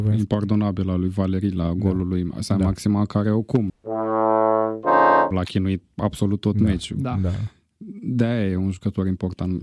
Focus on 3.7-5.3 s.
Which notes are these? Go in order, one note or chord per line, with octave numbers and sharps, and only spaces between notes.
A2
A#1 D3 C#4 D#4 F4 C5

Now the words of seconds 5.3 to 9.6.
l-a chinuit absolut tot Da. meciul. Da. Da. De-aia e un jucător important